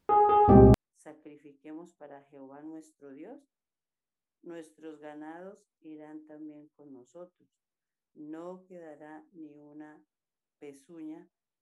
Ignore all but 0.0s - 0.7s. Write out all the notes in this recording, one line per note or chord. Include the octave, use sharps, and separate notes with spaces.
G#4
G#4
C2 A#2 G#3 C4 G4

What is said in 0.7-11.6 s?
sacrifiquemos para Jehová nuestro Dios. Nuestros ganados irán también con nosotros. No quedará ni una pezuña,